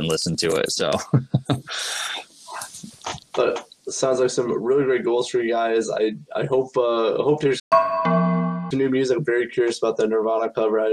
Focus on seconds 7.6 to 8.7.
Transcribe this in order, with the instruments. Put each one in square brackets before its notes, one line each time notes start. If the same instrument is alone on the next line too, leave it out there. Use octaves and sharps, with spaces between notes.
[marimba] E5 C#6 [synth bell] B5
[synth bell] F3 B3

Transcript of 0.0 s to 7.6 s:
and listen to it. So. But sounds like some really great goals for you guys. I I hope uh, hope there's